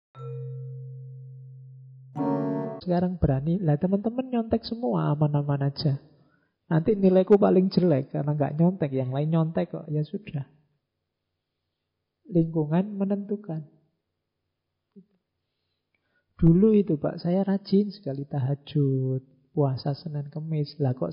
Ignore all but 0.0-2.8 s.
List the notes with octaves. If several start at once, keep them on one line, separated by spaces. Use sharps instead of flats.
C3 A#4
D3 F#3 A3 A#3 C#4 F#5 A#5